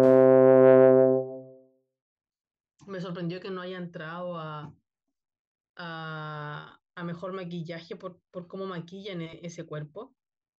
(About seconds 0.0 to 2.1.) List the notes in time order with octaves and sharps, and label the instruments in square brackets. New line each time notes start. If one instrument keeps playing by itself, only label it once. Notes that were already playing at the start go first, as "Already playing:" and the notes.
Already playing: [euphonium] C3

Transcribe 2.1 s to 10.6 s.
Me sorprendió que no haya entrado a, a, a mejor maquillaje por, por cómo maquillan e- ese cuerpo.